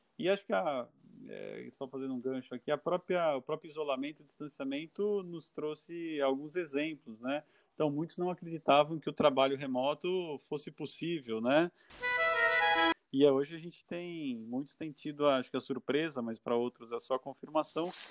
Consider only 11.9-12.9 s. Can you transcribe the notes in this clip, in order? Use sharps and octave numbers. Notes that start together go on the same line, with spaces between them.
B4
E5
A#4
B4
G#5
E4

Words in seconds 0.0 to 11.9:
E acho que, a, é, só fazendo um gancho aqui, a própria, o próprio isolamento e distanciamento nos trouxe alguns exemplos, né? Então, muitos não acreditavam que o trabalho remoto fosse possível, né?